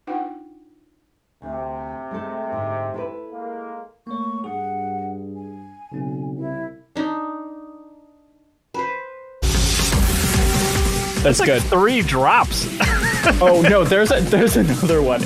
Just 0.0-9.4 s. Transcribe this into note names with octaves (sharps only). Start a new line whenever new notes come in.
D4 D#4 F4 B4 F#5 G5
D2 C3
G#3 A3 A4
G#2 D3
E4 A4 B4
G#3 A#3
A3 A#3 C#5 C#6
G2 G#4 F#5
G#5
B1 C#3 C4
C2 E4
D4 D#4
B4 C5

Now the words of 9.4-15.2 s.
That's good. Three drops. Oh no, there's a, there's another one.